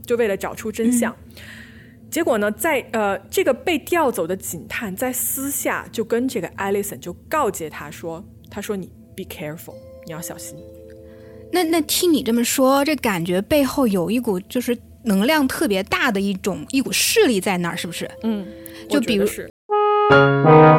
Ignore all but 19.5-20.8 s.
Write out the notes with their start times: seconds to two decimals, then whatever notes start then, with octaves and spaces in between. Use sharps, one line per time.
19.71 G#4
20.10 C#3 C#5 F6
20.45 D#3 B3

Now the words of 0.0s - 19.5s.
就为了找出真相。结果呢，在呃这个被调走的警探在私下就跟这个 Alison 就告诫他说：“他说你 be careful，你要小心。”那那听你这么说，这感觉背后有一股就是。能量特别大的一种一股势力在那儿，是不是？嗯，就比如